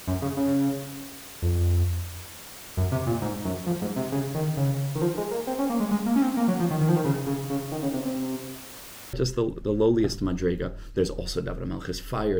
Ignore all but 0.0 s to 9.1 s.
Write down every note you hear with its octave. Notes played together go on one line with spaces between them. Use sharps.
F#2
C#3
C#3
F2
F#2
C3
A#2
G#2
F#2
F2
G#2
C3
C#3
D#3
C#3
D#3
F3
G#3
A#3
C4
C#4
A#3
G#3
G#3
A#3
C#4
C4
A#3
F#3
F3
D#3
D#3
F3
D#3
C#3
C#3
C#3
D#3
C#3
C3
C3